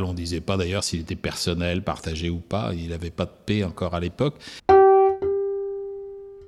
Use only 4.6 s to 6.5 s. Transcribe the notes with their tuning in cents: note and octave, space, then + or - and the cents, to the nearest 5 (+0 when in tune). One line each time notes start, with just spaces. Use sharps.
G4 -25
G4 +20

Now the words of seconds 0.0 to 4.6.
On disait pas d'ailleurs s'il était personnel, partagé ou pas. Il n'avait pas de paix encore à l'époque.